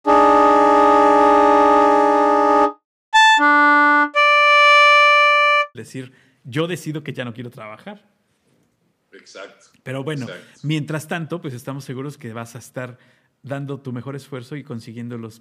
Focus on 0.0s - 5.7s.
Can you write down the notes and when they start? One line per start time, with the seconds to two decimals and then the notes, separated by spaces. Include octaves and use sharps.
0.07 D4 D#4 G#4
3.14 A5
3.39 D4
4.15 D5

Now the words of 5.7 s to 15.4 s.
decir, yo decido que ya no quiero trabajar. Exacto. Pero bueno, mientras tanto, pues estamos seguros que vas a estar dando tu mejor esfuerzo y consiguiendo los